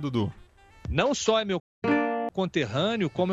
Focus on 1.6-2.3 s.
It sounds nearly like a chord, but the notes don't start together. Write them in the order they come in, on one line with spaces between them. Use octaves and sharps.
A#3 D4 D5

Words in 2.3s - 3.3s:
conterrâneo, como